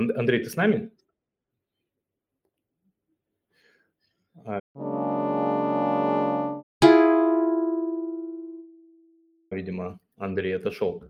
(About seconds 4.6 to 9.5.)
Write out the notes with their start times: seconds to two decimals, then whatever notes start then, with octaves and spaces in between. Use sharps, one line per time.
4.78 C#3 F#3 G#3 A#3 D4
6.82 E4 F4 G#4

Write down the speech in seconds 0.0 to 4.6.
Андрей, ты с нами? А,